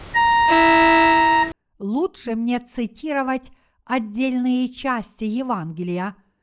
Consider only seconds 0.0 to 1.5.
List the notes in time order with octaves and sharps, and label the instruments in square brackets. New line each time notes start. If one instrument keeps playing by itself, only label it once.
[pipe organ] A#5
[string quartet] E4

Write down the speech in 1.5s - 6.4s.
лучше мне цитировать отдельные части Евангелия,